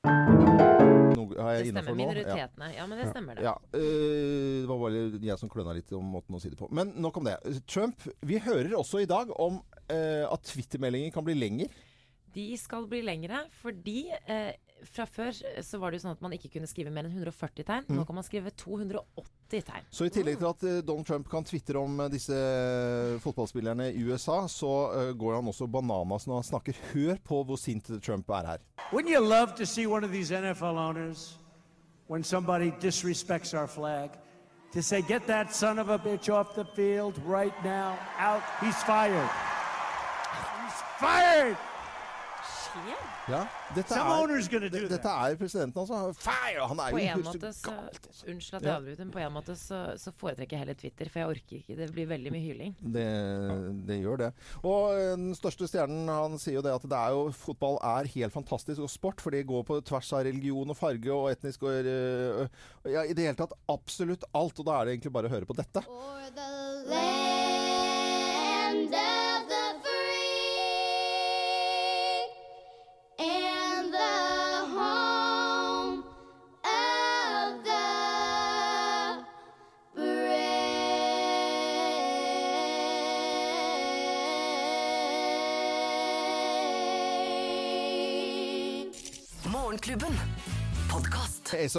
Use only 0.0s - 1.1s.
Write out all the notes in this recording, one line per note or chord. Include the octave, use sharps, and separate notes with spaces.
D3 A5 G6
F1 A2 D#3 E3
G#2 E3 A5
F4 G#4 A#4 E5 F#5 G5
C#3 A3 E4 G4 G#4 C#5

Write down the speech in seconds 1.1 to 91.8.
noe Har jeg innafor stemmer. Det stemmer. Minoritetene. Ja, men det stemmer det. Ja, øh, det var bare jeg som kløna litt om måten å si det på. Men nok om det. Trump Vi hører også i dag om øh, at Twitter-meldinger kan bli lenger. De skal bli lengre fordi eh, fra før så var det jo sånn at man ikke kunne skrive mer enn 140 tegn. Mm. Nå kan man skrive 280 tegn. Så i tillegg til at eh, Donald Trump kan tvitre om eh, disse eh, fotballspillerne i USA, så eh, går han også bananas når han snakker. Hør på hvor sint Trump er her. Wouldn't you love to see one of these NFL owners, when somebody disrespects our flag, to say, get that son of a bitch off the field right now, out, he's fired. Fired! Ja, dette er, det- dette er presidenten, altså. Fire! Han er På jo måte så Unnskyld at Ja. jeg avbryter, men på en måte så, så foretrekker jeg heller Twitter, for jeg orker ikke. Det blir veldig mye hyling. Det, det gjør det. Og eh, den største stjernen han sier jo det at det er jo, fotball er helt fantastisk og sport, for det går på tvers av religion og farge og etnisk og eh, ja, I det hele tatt absolutt alt. Og da er det egentlig bare å høre på dette. Land Ace